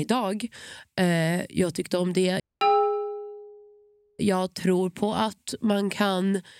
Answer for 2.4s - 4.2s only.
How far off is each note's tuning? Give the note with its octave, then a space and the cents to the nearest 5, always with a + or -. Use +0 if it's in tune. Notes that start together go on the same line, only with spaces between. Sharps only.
G#4 +0 G5 +35 E6 -5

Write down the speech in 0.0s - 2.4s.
idag. Eh, jag tyckte om det.